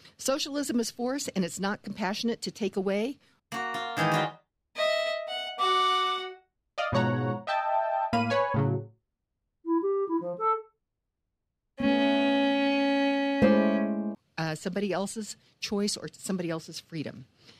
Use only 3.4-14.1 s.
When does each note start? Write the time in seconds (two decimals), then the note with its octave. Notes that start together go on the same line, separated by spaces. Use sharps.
3.52 A#3 F#4
3.74 F4
3.97 D#3 E3 G#3 D#4 G4
4.11 G3 F4 F#4
4.76 D#5 E5
5.28 F#5
5.59 F#4 F#5 D6
6.78 D5 D#5 F5
6.92 G#2 B2 F3 C#5 F#5 A#5
7.47 D#5 E5 G5 A5
8.13 A2 A#3 F5 B5 D#7
8.30 B4 C#5 G#5
8.54 A2 C#3 F#3
9.65 E4
9.82 G4
10.08 E4
10.20 F3
10.38 A4
11.80 A3 B3 C#4
13.42 G#3 A3 E4 C5 D5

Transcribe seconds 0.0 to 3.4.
socialism is force, and it's not compassionate to take away